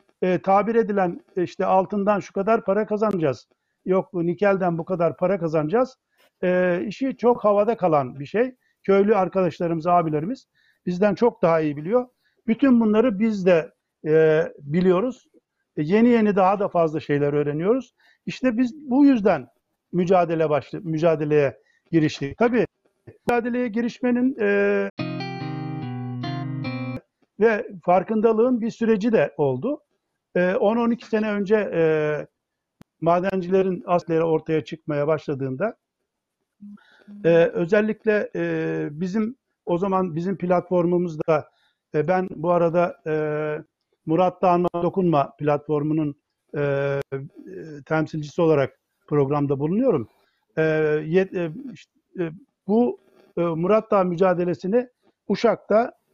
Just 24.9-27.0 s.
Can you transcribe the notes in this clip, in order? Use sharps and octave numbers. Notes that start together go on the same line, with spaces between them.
C3 F3 D#4
G4
C3 D#3
B2
C3 D#3 F4
B2 C4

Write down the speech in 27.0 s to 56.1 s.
ve farkındalığın bir süreci de oldu. E, 10-12 sene önce e, madencilerin asleri ortaya çıkmaya başladığında e, özellikle e, bizim o zaman bizim platformumuzda e, ben bu arada e, Murat Dağ'ına Dokunma platformunun e, temsilcisi olarak programda bulunuyorum. E, yet, e, e, bu e, Murat Dağ mücadelesini Uşak'ta